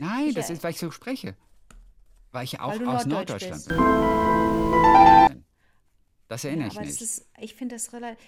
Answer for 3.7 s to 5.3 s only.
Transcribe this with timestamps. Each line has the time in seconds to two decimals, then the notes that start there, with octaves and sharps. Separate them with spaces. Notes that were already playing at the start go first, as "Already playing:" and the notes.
Already playing: E3 G6
3.78 A3 C6
4.02 B5
4.25 E3 B5
4.72 E3 B5
4.84 A5
4.95 G5
5.06 A5